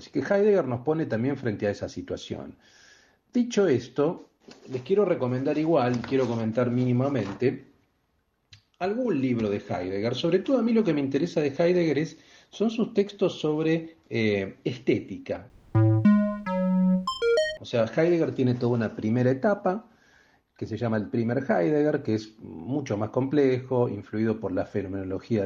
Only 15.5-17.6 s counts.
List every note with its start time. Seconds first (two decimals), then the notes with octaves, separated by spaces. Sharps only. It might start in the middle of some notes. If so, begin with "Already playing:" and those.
15.75 A2
16.05 G#3
16.46 F#3
17.07 C6
17.22 A#4
17.37 D#5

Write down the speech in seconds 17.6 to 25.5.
O sea, Heidegger tiene toda una primera etapa que se llama el primer Heidegger, que es mucho más complejo, influido por la fenomenología